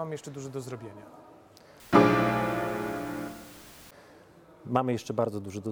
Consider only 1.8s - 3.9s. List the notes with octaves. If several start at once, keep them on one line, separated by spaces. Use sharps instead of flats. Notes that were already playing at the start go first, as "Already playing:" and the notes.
B1 A2 F3 D4 G#4 D6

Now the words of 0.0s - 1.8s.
mamy jeszcze dużo do zrobienia?